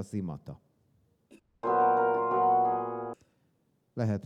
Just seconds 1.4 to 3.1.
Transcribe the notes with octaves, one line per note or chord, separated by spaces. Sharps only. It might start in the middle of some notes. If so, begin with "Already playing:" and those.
A#2 F#3 B3 C5
A#4
A#4
F4
A#2 F#3 B3 F#4
G#4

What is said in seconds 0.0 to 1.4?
a szimata.